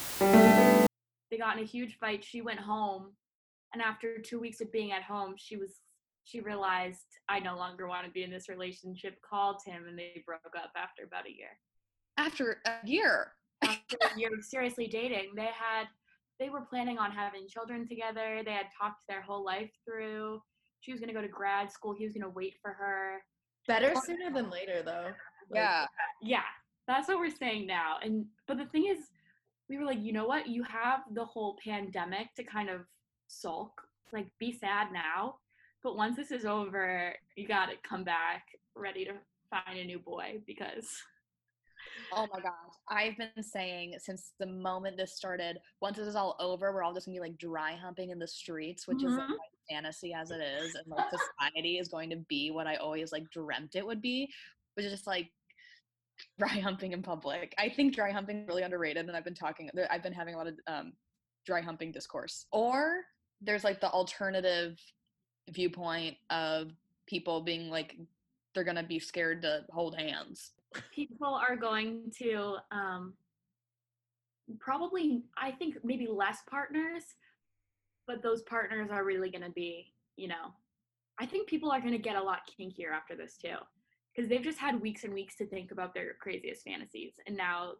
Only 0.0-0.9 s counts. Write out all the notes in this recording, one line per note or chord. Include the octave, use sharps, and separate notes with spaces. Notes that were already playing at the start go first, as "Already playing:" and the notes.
G3
A3
A3
B3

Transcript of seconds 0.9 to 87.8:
They got in a huge fight. She went home And after two weeks of being at home, she was she realized I no longer want to be in this relationship, called him, and they broke up after about a year. After a year. After a year of seriously dating, they had they were planning on having children together. They had talked their whole life through. She was gonna go to grad school. He was gonna wait for her. Better sooner than later, though. Like, Yeah. Yeah, that's what we're saying now. And but the thing is, we were like, you know what? You have the whole pandemic to kind of sulk, like be sad now. But once this is over, you got to come back ready to find a new boy because Oh my gosh. I've been saying since the moment this started, once this is all over, we're all just gonna be like dry humping in the streets, which is like my fantasy as it is. And like society is going to be what I always like dreamt it would be, which is just like dry humping in public. I think dry humping is really underrated, and I've been talking I've been having a lot of um dry humping discourse. Or there's like the alternative viewpoint of people being like they're gonna be scared to hold hands. people are going to um, probably, I think, maybe less partners, but those partners are really to be, you know, I think people are to get a lot kinkier after this too. Because they've just had weeks and weeks to think about their craziest fantasies, and now